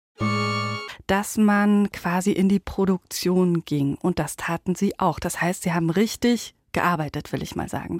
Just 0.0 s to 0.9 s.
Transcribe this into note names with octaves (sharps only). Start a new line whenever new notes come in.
A2 G#3 G#4 D5 C#6 F6